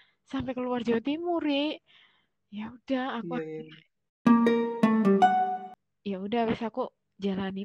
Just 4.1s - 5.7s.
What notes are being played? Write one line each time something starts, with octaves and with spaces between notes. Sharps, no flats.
A#3
A#4
A3
G3
F#5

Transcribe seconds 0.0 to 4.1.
sampai keluar Jawa Timur Ri ya udah aku Iya, iya.